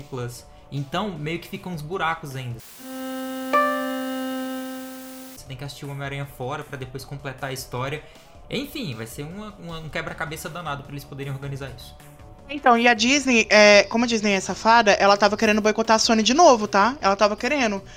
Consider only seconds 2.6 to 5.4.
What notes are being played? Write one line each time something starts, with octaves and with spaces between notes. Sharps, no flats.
C4
D5